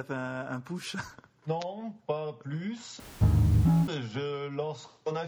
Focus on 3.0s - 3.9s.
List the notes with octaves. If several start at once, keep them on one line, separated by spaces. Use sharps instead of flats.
A1 D#2 G#2 D3
E3 C#4